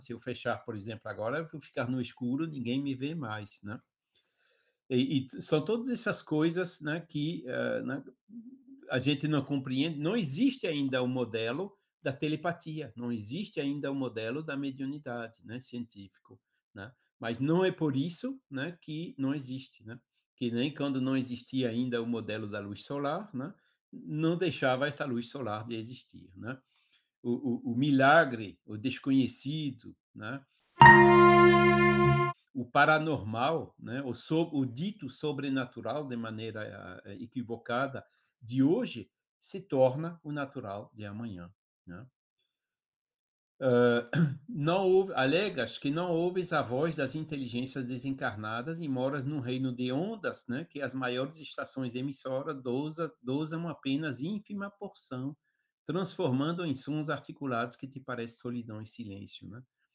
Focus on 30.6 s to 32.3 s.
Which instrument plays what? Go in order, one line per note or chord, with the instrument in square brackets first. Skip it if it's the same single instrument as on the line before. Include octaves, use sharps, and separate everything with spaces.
[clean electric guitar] C#2 [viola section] F4 [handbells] A#5 A#6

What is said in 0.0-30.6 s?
Se eu fechar, por exemplo, agora, eu vou ficar no escuro, ninguém me vê mais. Né? E, e são todas essas coisas né, que uh, né, a gente não compreende. Não existe ainda o modelo da telepatia, não existe ainda o modelo da mediunidade né, científico. Né? Mas não é por isso né, que não existe. Né? que nem quando não existia ainda o modelo da luz solar, né, não deixava essa luz solar de existir. Né? O, o, o milagre, o desconhecido, né,